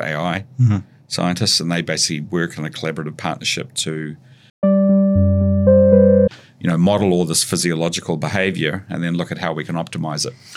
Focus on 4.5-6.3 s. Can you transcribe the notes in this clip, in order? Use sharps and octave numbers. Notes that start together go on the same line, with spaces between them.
G3 D5
G3
F#2
G3
G3 C5
G3 B4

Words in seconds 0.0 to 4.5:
AI scientists, and they basically work in a collaborative partnership to